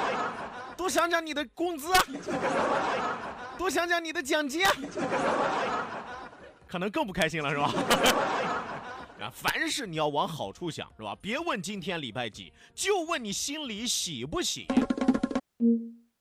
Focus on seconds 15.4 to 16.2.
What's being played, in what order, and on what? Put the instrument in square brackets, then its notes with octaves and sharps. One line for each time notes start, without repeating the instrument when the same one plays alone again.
[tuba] A#3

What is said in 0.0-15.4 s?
多想想你的工资啊。多想想你的奖金啊，可能更不开心了，是吧？啊，凡事你要往好处想，是吧？别问今天礼拜几，就问你心里喜不喜，